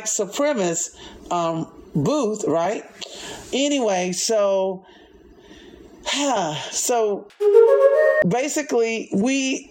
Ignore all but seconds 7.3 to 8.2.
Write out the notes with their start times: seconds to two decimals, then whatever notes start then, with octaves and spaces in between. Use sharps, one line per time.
7.41 G#4
7.53 A#4
7.67 C#5
7.80 C#5
7.94 D#5